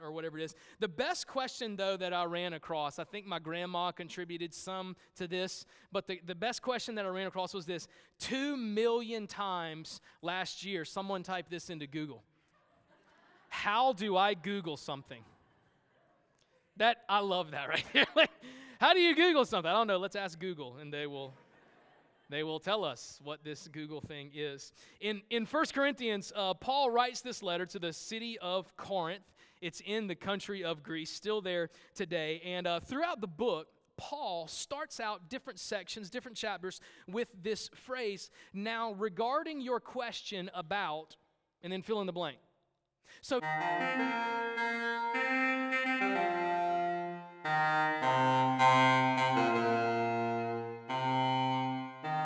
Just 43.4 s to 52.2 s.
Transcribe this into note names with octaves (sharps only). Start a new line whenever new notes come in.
D#3
F3
C4
A#3
A#3
C4
C4
C4
G3
F3
D#3
C3
C3
C3
A#2
A#2
C3
D#3